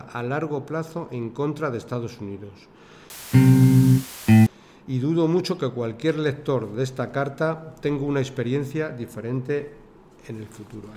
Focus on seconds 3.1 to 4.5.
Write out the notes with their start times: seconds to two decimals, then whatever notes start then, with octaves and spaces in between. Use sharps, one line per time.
3.33 B1 C3
4.28 A2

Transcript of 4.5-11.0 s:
Y dudo mucho que cualquier lector de esta carta tenga una experiencia diferente en el futuro.